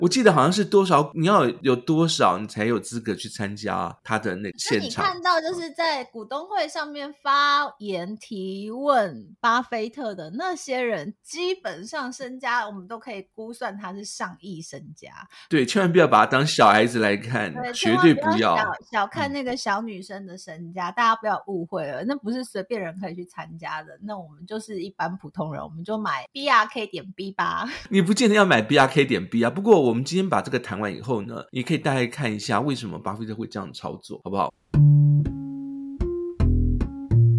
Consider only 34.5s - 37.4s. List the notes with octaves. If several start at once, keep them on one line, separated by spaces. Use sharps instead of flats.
D3
C#4
F4
E1
C#4
A#2